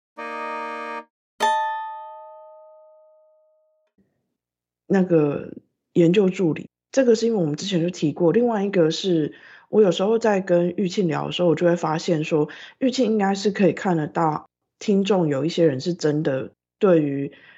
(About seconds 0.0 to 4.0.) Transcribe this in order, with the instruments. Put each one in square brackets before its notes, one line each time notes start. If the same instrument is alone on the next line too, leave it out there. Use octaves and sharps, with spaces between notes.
[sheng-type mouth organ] A#3 D#4 D5 D#5
[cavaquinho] D#5 A5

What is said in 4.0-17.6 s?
那个研究助理，这个是因为我们之前就提过。另外一个是我有时候在跟玉庆聊的时候，我就会发现说，玉庆应该是可以看得到听众有一些人是真的对于